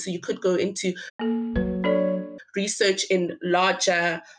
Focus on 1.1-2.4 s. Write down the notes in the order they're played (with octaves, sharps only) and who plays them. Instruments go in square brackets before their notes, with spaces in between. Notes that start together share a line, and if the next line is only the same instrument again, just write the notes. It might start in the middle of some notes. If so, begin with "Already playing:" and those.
[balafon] A#3 A4
[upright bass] F#3 [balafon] B4
[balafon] D4 A4 D5 [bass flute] C#5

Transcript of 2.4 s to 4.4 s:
research in larger